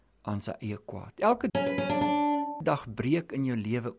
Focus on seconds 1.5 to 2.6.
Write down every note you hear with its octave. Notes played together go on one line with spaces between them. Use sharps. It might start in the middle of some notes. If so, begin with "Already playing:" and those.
C#4
B4
C#4
D4
D4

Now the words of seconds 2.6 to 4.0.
dag breek in jou lewe